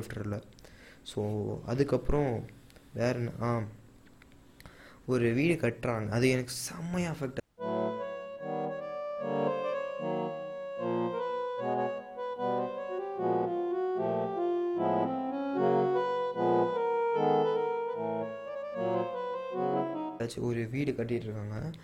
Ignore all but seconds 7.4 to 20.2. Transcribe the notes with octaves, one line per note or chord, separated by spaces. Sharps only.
A2 F#3 A3 B4
C#5
D#3 G3 B3 C#5
C#5
D5
D3 G3 A#3 C#5
C5
D5
C#5
D#3 F#3 A#3
A#2 F3 A#3 C5
A#4
B4
B2 G#3 B3 C#5
C#5
B4
B2 G3 B3 B4
C5
C#5
F#4
G4
A#2 F3 G#3 B3 F#4
F4
F#4
A#2 F3 A3 G4
F4
A2 F3 G#3 B3 E4
C4
C#4
C#3 F#3 A#3 F#4
B4
A#2 F3 G#3 B3 B4
A#4
D#3 G#3 B3 A4
B4
A#4
B4
A2 E3 A3 A#4
C#5
D5
C#5
D5
A#2 F#3 A#3 C#5
C5
B4
C5
C#3 F#3 B3 F#4
E4
D#4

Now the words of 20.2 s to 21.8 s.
ஆச்சு. ஒரு வீடு கட்டிகிட்டு இருக்காங்க.